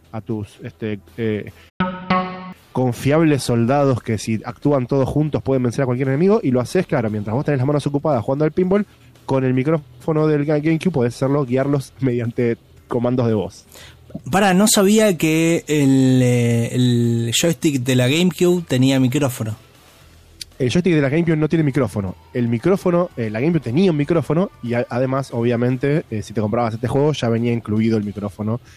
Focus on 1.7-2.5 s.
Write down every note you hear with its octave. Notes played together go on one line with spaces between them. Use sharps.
F#3
F#3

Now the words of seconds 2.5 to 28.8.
confiables soldados que si actúan todos juntos pueden vencer a cualquier enemigo y lo haces, claro, mientras vos tenés las manos ocupadas jugando al pinball, con el micrófono del Ga- GameCube podés hacerlo, guiarlos mediante comandos de voz. Para, no sabía que el, eh, el joystick de la GameCube tenía micrófono. El joystick de la GameCube no tiene micrófono. El micrófono, eh, la GameCube tenía un micrófono y a- además, obviamente, eh, si te comprabas este juego ya venía incluido el micrófono